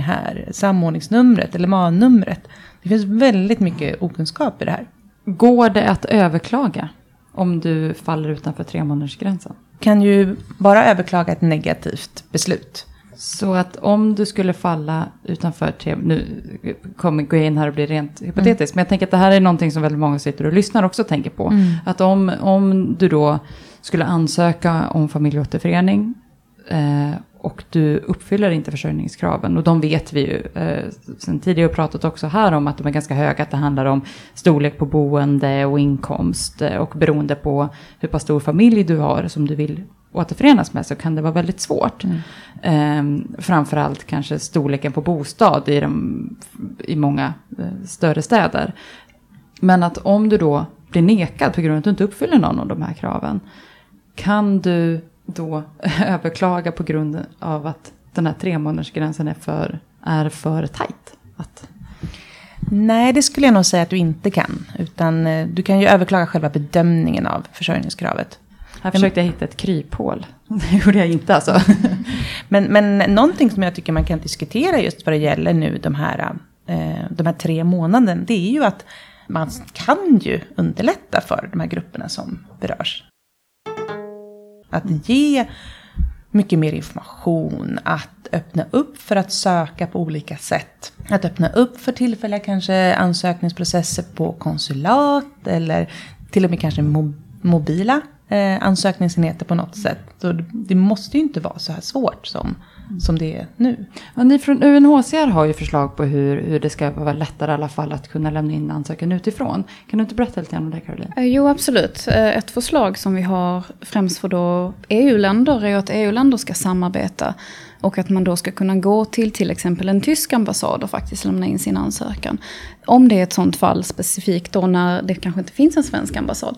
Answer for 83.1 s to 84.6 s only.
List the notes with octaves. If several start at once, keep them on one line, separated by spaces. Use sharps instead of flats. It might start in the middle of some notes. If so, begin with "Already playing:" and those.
A4
A4
G#3